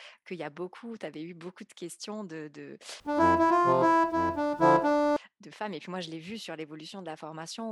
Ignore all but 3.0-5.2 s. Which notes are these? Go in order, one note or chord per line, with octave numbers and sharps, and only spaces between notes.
D4
F2 E4
E4
F4
C3 F3
E4
F2 E4
D4
D3 F3 E4
D4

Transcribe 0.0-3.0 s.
qu'il y a beaucoup tu avais eu beaucoup de questions de de